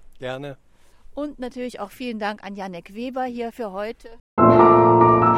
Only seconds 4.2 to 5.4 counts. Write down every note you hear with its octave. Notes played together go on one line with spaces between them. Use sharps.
A#2 F3 A3 C6 E6
A#5 D6
A#5 D6
E6